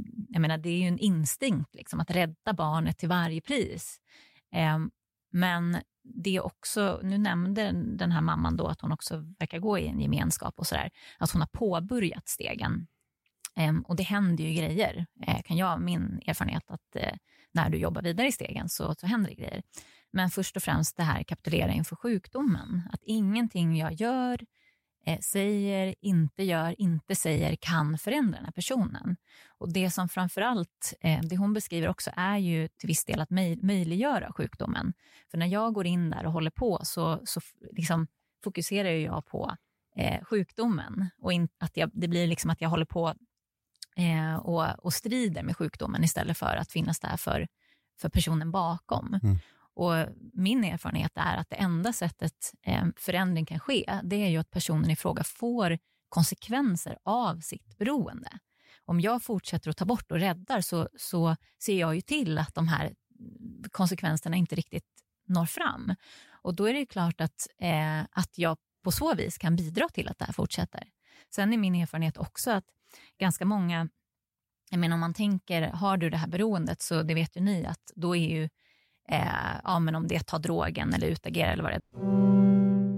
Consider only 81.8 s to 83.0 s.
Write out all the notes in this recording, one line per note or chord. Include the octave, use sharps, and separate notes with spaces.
B2 G3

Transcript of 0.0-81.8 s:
jag menar, det är ju en instinkt liksom, att rädda barnet till varje pris. Eh, men det är också, nu nämnde den här mamman då att hon också verkar gå i en gemenskap och sådär, att hon har påbörjat stegen Ehm, och det händer ju grejer, eh, kan jag, min erfarenhet, att eh, när du jobbar vidare i stegen så, så händer det grejer. Men först och främst det här kapitulera inför sjukdomen. Att ingenting jag gör, eh, säger, inte gör, inte säger kan förändra den här personen. Och det som framförallt, det hon beskriver också är ju till viss del att möj möjliggöra sjukdomen. För när jag går in där och håller på så, så liksom fokuserar jag på sjukdomen och in, att jag, det blir liksom att jag håller på eh, och, och strider med sjukdomen istället för att finnas där för, för personen bakom. Mm. Och Min erfarenhet är att det enda sättet eh, förändring kan ske, det är ju att personen i fråga får konsekvenser av sitt beroende. Om jag fortsätter att ta bort och räddar så, så ser jag ju till att de här konsekvenserna inte riktigt når fram. Och då är det klart att, eh, att jag på så vis kan bidra till att det här fortsätter. Sen är min erfarenhet också att ganska många, jag menar om man tänker, har du det här beroendet så det vet ju ni att då är ju eh, ja, men om det är att ta drogen eller utagera eller vad det är,